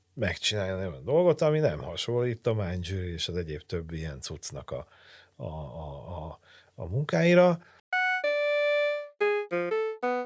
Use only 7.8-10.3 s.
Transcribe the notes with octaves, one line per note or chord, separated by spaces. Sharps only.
F#5
D5
G#4
F3
A4
B3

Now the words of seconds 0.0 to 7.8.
megcsinálni olyan dolgot, ami nem hasonlít a Mindjury és az egyéb többi ilyen cuccnak a, a, a, a, a munkáira,